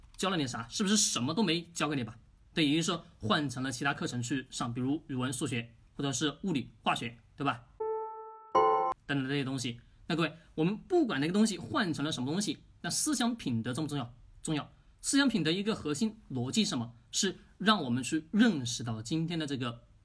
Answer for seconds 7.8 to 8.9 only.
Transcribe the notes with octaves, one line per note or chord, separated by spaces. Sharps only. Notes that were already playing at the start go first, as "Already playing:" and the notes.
Already playing: A4
F4 A4 C5 G5 C6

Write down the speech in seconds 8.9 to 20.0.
等等这些东西。那各位，我们不管那个东西换成了什么东西，那思想品德重不重要？重要。思想品德一个核心逻辑是什么？是让我们去认识到今天的这个